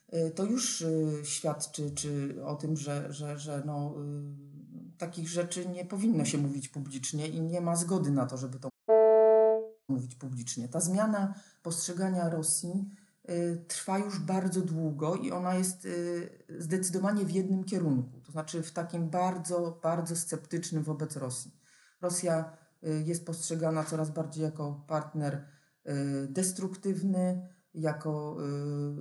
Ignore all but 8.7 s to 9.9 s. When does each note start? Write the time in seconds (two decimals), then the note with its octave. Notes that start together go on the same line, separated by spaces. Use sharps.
8.89 A3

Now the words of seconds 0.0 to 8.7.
to już świadczy czy o tym, że, że, że no, takich rzeczy nie powinno się mówić publicznie i nie ma zgody na to, żeby to